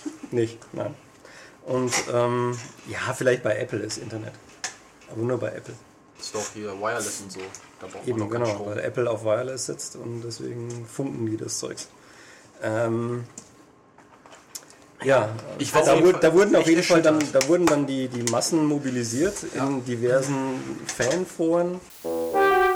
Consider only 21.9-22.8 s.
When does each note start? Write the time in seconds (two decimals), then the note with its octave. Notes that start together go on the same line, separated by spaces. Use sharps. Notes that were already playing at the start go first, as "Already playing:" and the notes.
22.04 E2
22.32 D#2 G4
22.50 F#4